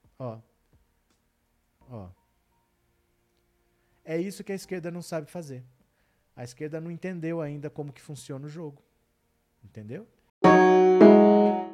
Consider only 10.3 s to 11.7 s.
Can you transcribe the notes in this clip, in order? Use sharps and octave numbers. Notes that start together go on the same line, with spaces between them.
F#3 D#4 F#4 C#5 D#5
G#3 E4